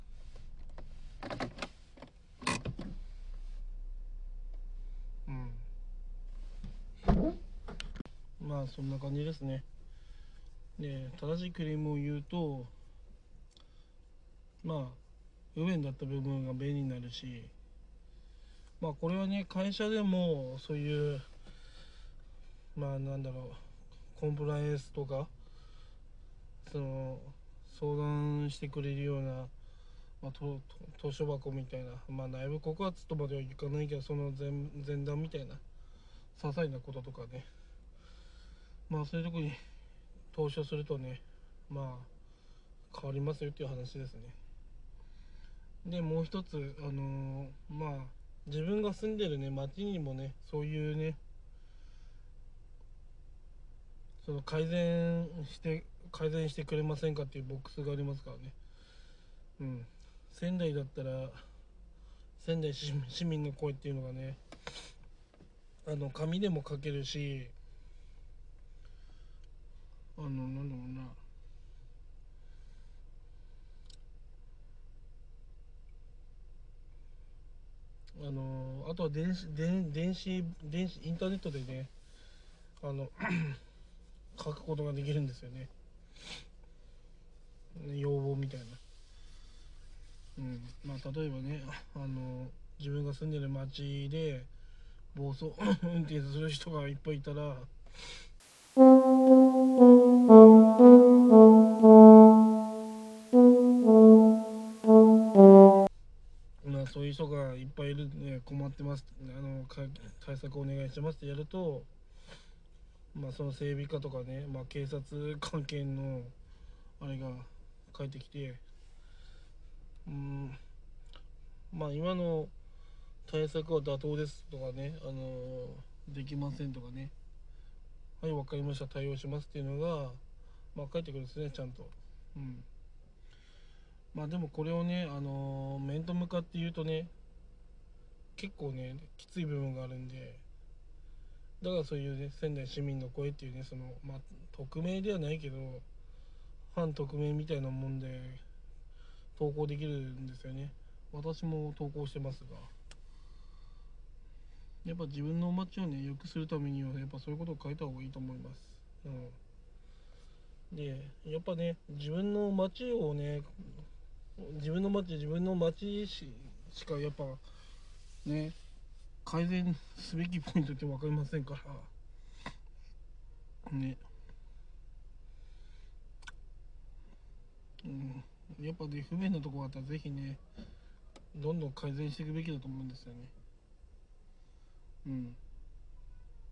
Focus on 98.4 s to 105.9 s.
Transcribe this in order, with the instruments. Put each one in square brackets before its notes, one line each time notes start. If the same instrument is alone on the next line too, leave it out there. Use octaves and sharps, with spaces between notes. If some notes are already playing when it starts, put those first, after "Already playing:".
[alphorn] C4
C4
B3
A3
B3
A3
A3
B3
A3
A3
G3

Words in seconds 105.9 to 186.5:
まあそういう人がいっぱいいるね困ってますあのか対策お願いしますってやるとまあその整備課とかね、まあ、警察関係のあれが帰ってきてうんまあ今の対策は妥当ですとかね、あのできませんとかねはい分かりました対応しますっていうのがまあ返ってくるんですねちゃんと。うん。まあでもこれをねあの面と向かって言うとね結構ねきつい部分があるんでだからそういうね仙台市民の声っていうねそのまあ匿名ではないけど反匿名みたいなもんで投稿できるんですよね。私も投稿してますが。やっぱ自分の街をね良くするためにはやっぱそういうことを書いた方がいいと思います。うん。でやっぱね自分の街をね自分の街自分の街ししかやっぱね改善すべきポイントって分かりませんから。ね。うん。やっぱね不便なとこがあったら是非ねどんどん改善していくべきだと思うんですよね。うん。